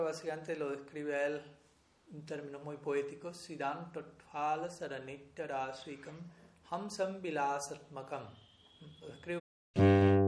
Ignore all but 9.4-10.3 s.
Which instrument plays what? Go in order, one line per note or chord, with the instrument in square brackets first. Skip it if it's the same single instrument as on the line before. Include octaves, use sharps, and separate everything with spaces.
[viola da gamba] G2